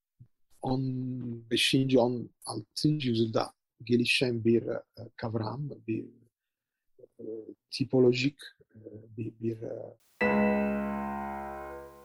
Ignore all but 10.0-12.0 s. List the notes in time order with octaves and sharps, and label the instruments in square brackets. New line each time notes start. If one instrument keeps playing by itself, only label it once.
[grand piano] C#2 G#3 B4 B6 E7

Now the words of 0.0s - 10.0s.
15. 16. yüzyılda gelişen bir e, kavram, bir e, tipolojik e, bir, bir